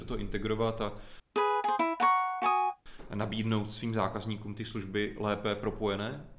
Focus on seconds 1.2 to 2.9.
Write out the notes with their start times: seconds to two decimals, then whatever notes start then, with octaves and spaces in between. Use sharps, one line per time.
1.36 G#4 B4
1.64 G#4 C5
1.79 E4
2.00 F#5 A#5 C#6
2.42 F#4 G#5 A5 D#6